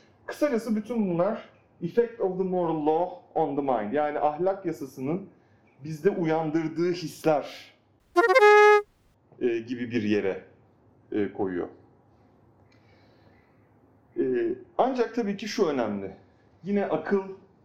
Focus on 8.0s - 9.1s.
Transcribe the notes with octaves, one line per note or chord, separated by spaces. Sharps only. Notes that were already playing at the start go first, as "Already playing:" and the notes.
F4
A#4
F#4
C5
G#4